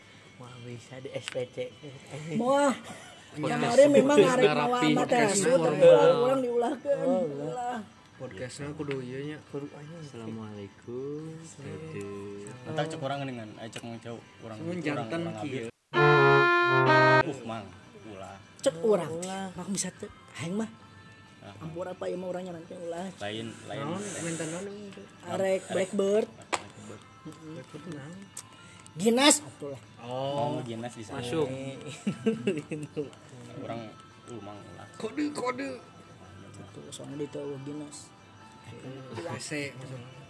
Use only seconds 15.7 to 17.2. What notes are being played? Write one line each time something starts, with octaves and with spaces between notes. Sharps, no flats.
D3 F4
C#3
C3
D#4